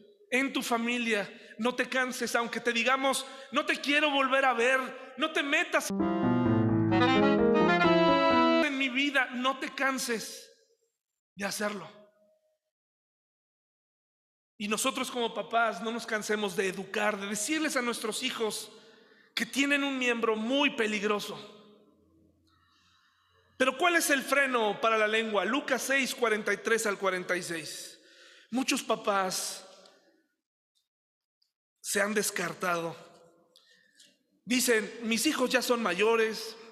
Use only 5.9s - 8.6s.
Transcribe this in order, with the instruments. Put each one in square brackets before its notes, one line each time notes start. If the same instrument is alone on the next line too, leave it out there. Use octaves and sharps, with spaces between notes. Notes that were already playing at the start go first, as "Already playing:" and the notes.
Already playing: [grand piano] G3
[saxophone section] F3 [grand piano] E4
[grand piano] B2
A2
E3
[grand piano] E3 [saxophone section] F#3
[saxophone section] B3
C4
[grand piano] G#3
[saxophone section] C#4
[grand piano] A#3
[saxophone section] D#4
[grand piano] F3
[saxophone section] F4
F4
[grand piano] F3 [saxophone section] E4
[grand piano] C#4
B3